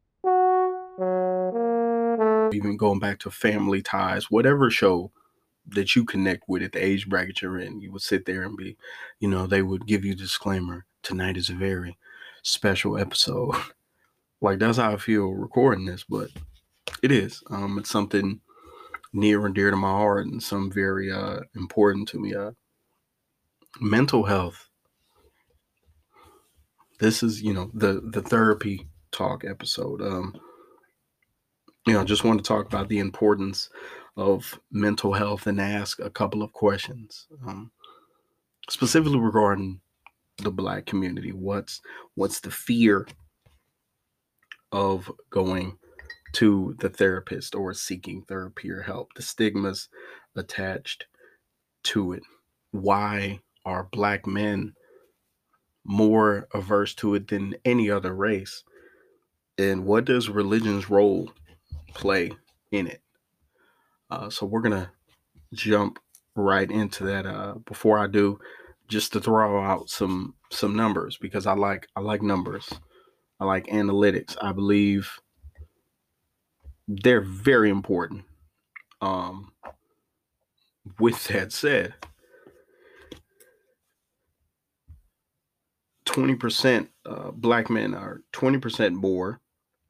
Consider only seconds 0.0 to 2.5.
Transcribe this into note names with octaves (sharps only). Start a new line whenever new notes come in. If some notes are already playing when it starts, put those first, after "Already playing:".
F#4
F#3
A#3
A3